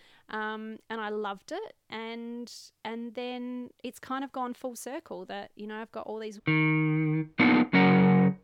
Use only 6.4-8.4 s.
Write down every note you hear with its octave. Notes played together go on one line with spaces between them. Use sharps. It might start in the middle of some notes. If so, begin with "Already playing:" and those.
D#3
A#3 B3 D4 D#4 F4
C#3 F#3 C#4 A#4 F#5